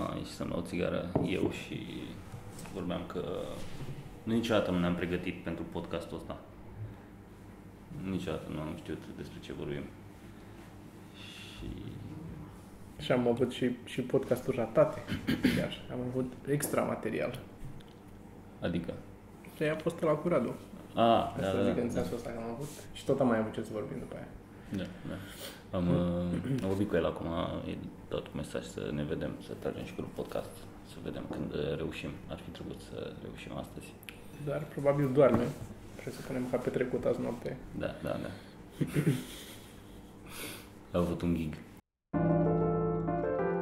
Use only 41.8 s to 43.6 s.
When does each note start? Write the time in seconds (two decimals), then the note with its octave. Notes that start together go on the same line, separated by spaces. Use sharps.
42.13 A1 G2 E3 D4 F4
42.29 D4 F4
42.46 F4 A4
42.61 F4 A4
43.07 D4 F4
43.23 A4 C5
43.39 F3 G4 B4